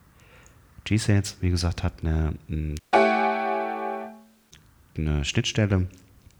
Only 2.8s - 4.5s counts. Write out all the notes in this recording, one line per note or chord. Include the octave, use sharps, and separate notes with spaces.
A3 E4 G4 C#5 F#5 G#5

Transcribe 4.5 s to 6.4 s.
eine Schnittstelle